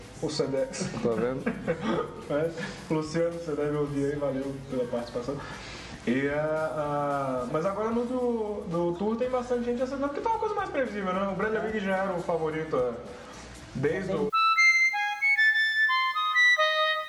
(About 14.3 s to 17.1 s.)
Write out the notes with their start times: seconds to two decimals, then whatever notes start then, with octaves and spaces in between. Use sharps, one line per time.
14.33 E6
14.57 C7
14.93 G#5
15.21 C#7
15.37 A6
15.53 A6
15.89 C6
16.15 D#6
16.35 B6
16.58 D#5